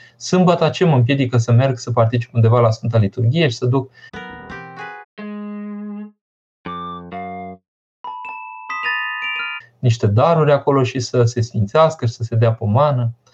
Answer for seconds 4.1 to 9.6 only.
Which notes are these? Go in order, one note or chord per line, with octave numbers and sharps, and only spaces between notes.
F#3 B3 E4 A#4
D#1 C#2
B2 E3 C4 G4
F#4 G#4 B4
G#3
F2 D6
F#2 F5
A5 B5
A5 E7
C6 D#6 B6 E7
B5 A6 A#6 D#7 F7
D7 F7
F6 D#7